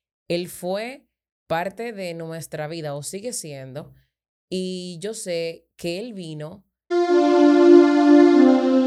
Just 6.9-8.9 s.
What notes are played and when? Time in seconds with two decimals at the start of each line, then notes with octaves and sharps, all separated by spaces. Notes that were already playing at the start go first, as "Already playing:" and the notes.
Already playing: F4
7.07 D4
8.32 C4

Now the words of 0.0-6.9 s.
él fue parte de nuestra vida o sigue siendo. Y yo sé que él vino